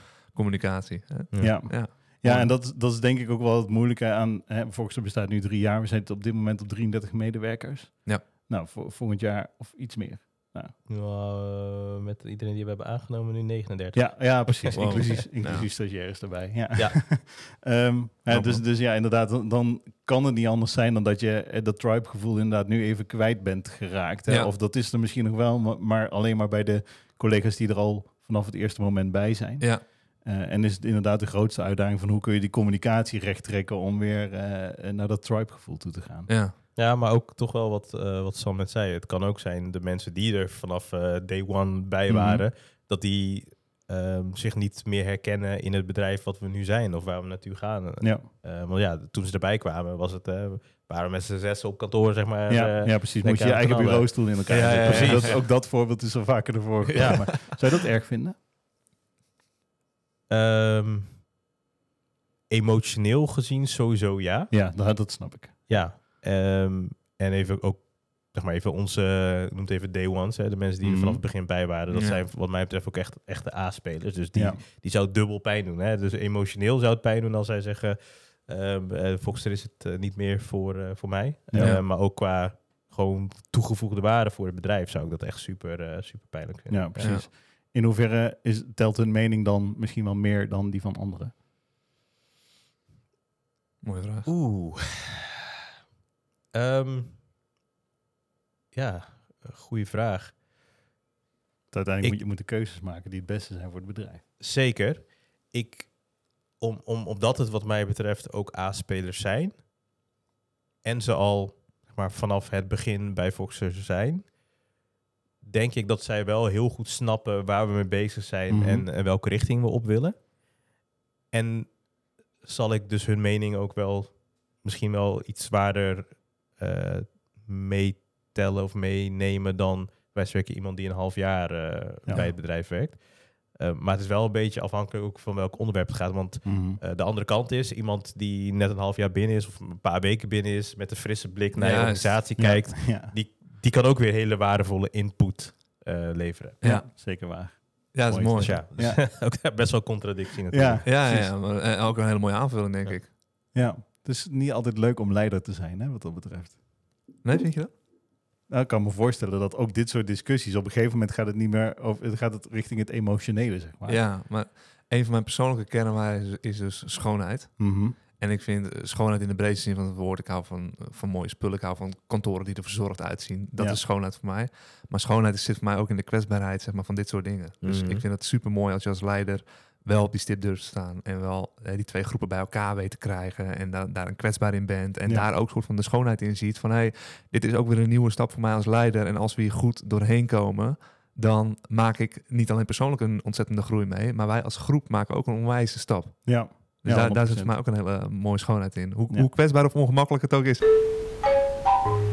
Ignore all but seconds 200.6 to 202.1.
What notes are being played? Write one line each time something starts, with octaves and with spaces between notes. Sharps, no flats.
A4
C#5 G#5
G5 A#5 B5
G#2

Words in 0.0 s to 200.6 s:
communicatie. hè. Ja, Ja. ja en dat, dat is denk ik ook wel het moeilijke aan, hè, Voxter bestaat nu drie jaar, we zijn op dit moment op 33 medewerkers. Ja. Nou, voor, volgend jaar of iets meer. Nou, met iedereen die we hebben aangenomen nu 39. Ja, ja precies. Wow. Inclusief, inclusief stagiaires erbij. Ja. Ja. Ja, Oh, dus, dus ja, inderdaad, dan, dan kan het niet anders zijn dan dat je eh, dat tribe-gevoel inderdaad nu even kwijt bent geraakt. Hè? Ja. Of dat is er misschien nog wel, maar, maar alleen maar bij de collega's die er al vanaf het eerste moment bij zijn. Ja. Eh, en is het inderdaad de grootste uitdaging van hoe kun je die communicatie recht trekken om weer naar dat tribe-gevoel toe te gaan. Ja. Ja, maar ook toch wel wat, eh, wat Sam net zei. Het kan ook zijn de mensen die er vanaf eh, day one bij Mhm. waren, dat die ehm, zich niet meer herkennen in het bedrijf wat we nu zijn of waar we naartoe gaan. Ja, Eh, want ja, toen ze erbij kwamen, was het, waren we met z'n zes op kantoor, zeg maar. ja, ja precies. Moet je je eigen bureaustoel in elkaar Ja, ja, Dat, ja. ook dat voorbeeld is al vaker ervoor gekomen. Ja. Maar Zou je dat erg vinden? Ehm, emotioneel gezien sowieso ja. Ja, dat, dat snap ik. Ja. Ehm, en even ook, zeg maar even onze, noemt even day ones, hè, de mensen die er Mhm. vanaf het begin bij waren. Dat Ja. zijn wat mij betreft ook echt echte A-spelers. Dus die, Ja. die zou het dubbel pijn doen. Hè? Dus emotioneel zou het pijn doen als zij zeggen, ehm Foxter is het eh, niet meer voor, eh, voor mij. Ja. Eh, maar ook qua gewoon toegevoegde waarde voor het bedrijf zou ik dat echt super, super pijnlijk vinden. Ja, precies. In hoeverre is, telt hun mening dan misschien wel meer dan die van anderen? Mooie vraag. Oeh. Ehm, ja, goede vraag. Uiteindelijk Ik- moet je moet de keuzes maken die het beste zijn voor het bedrijf. Zeker. Ik, om, om, omdat het wat mij betreft ook A-spelers zijn. En ze al zeg maar, vanaf het begin bij Foxer zijn. denk ik dat zij wel heel goed snappen waar we mee bezig zijn Mhm. en, en welke richting we op willen. En zal ik dus hun mening ook wel misschien wel iets zwaarder eh, meetellen of meenemen dan wij spreken iemand die een half jaar eh, Ja. bij het bedrijf werkt. Eh, maar het is wel een beetje afhankelijk ook van welk onderwerp het gaat. Want Mhm. eh, de andere kant is iemand die net een half jaar binnen is of een paar weken binnen is, met een frisse blik naar je Juist. organisatie Ja. kijkt, Ja, die, die kan ook weer hele waardevolle input eh, leveren. ja. Ja. zeker waar. Ja, dat is Mooi. mooi. Dus ja, dus ook best wel contradictie natuurlijk. Ja, Ja, ja, precies. ja, maar ook een hele mooie aanvulling, denk Ja. ik. Ja, het is niet altijd leuk om leider te zijn, hè, wat dat betreft. Nee, vind je dat? Nou, ik kan me voorstellen dat ook dit soort discussies, op een gegeven moment gaat het niet meer over, gaat het richting het emotionele, zeg maar. Ja, maar een van mijn persoonlijke kernwaarden is, dus schoonheid. Mhm. En ik vind schoonheid in de breedste zin van het woord. Ik hou van, van mooie spullen. Ik hou van kantoren die er verzorgd uitzien. Dat Ja. is schoonheid voor mij. Maar schoonheid zit voor mij ook in de kwetsbaarheid zeg maar, van dit soort dingen. Dus Mhm. ik vind het super mooi als je als leider wel op die stip durft te staan. En wel eh, die twee groepen bij elkaar weet te krijgen. En da- daar een kwetsbaar in bent. En Ja. daar ook soort van de schoonheid in ziet. Van hey, dit is ook weer een nieuwe stap voor mij als leider. En als we hier goed doorheen komen. Dan maak ik niet alleen persoonlijk een ontzettende groei mee. Maar wij als groep maken ook een onwijze stap. Ja. Dus Ja, daar, daar zit 100%. voor mij ook een hele mooie schoonheid in. Hoe, Ja. hoe kwetsbaar of ongemakkelijk het ook is.